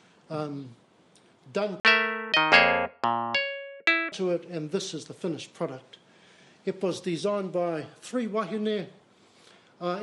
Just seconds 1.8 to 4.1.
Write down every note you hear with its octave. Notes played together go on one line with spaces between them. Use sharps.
A3 A#4 E5
D#3 D#5
F2 A#3 G#4 C5 C#5
A#2
C#5
E4